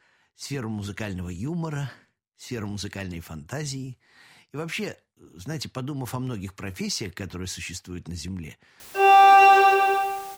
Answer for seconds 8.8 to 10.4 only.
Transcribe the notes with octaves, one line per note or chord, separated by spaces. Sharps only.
G4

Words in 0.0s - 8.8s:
сферу музыкального юмора, сферу музыкальной фантазии. И вообще, знаете, подумав о многих профессиях, которые существуют на Земле,